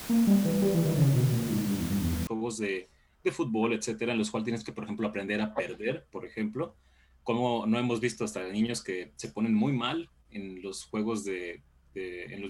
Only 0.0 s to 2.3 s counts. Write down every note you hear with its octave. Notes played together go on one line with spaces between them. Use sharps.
A#3
G3
E3
G3
E3
D#3
C#3
B2
A#2
G#2
G2
E2
G2
E2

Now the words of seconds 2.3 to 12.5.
juegos de, de fútbol, etcétera, en los cuales tienes que, por ejemplo, aprender a perder, por ejemplo, como no hemos visto hasta niños que se ponen muy mal en los juegos de, en los